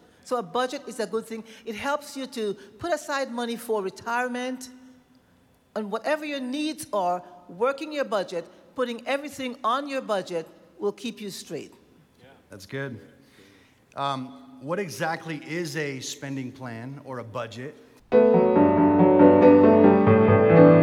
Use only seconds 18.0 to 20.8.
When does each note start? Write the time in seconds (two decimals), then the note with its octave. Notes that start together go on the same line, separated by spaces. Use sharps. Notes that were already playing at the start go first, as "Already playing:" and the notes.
18.12 A3 B3
18.34 F#3
18.56 G2
18.78 G2
18.99 F#3
19.19 G2 B3
19.41 G2 B3 D4
19.63 A3
19.84 G3
20.07 A2
20.27 A2 B3
20.50 E3
20.56 B3 D4